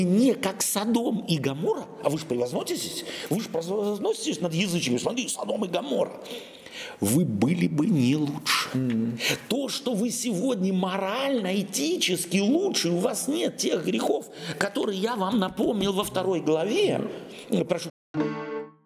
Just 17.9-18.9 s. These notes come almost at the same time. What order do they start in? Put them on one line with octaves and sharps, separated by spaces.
D#3 D4 A3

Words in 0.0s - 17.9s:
не как Содом и Гамора, а вы же превозноситесь, вы же превозноситесь над язычниками, смотрите, Содом и Гамора, вы были бы не лучше. Mm. То, что вы сегодня морально, этически лучше, у вас нет тех грехов, которые я вам напомнил во второй главе, прошу